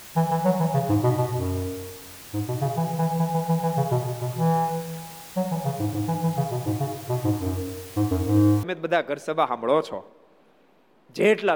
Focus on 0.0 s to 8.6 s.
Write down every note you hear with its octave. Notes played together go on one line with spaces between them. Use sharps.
E3
E3
F#3
E3
C#3
G#2
B2
B2
F#2
G#2
B2
C#3
E3
E3
E3
E3
E3
E3
C#3
B2
B2
E3
F#3
E3
C#3
G#2
G#2
E3
E3
C#3
B2
G#2
C#3
B2
G#2
F#2
G#2
F#2
G#2